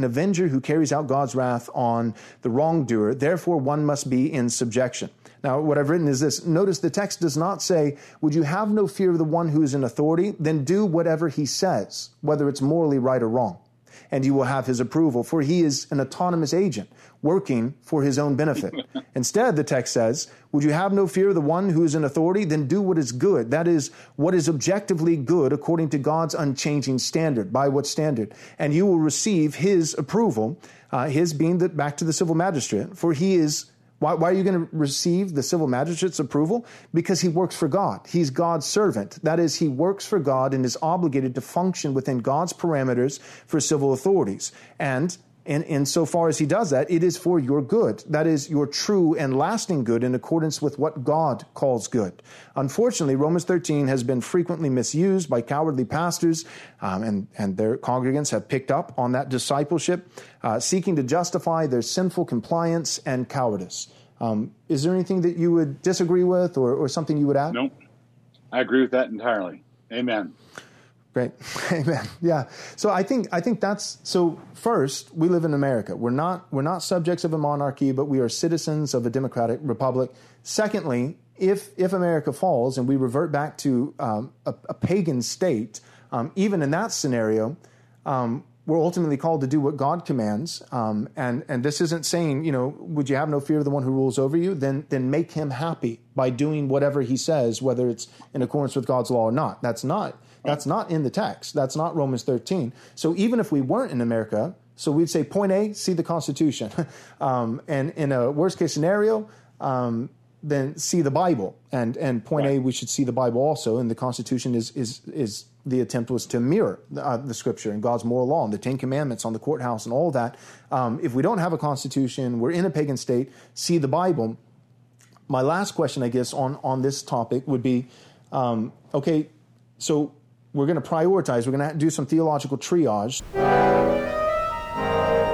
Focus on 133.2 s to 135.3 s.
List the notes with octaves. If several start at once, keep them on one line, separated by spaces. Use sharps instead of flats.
C#3 E3 G3 B3 G4
B4
D5
D#5
E5
A#5
F#2 D#3 G#3 C4 A#5